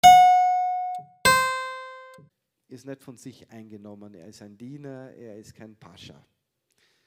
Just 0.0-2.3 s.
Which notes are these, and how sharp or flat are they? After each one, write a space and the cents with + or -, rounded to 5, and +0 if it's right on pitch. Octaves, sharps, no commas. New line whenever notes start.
F#5 -25
C5 -15